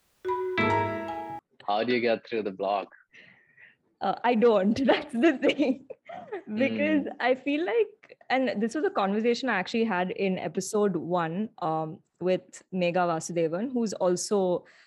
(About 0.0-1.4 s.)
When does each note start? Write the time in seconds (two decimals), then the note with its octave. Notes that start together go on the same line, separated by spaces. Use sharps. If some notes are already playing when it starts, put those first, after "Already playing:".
0.25 F#4 B5
0.58 G#2 A#3 E4 A4
0.70 A#5
1.08 G#5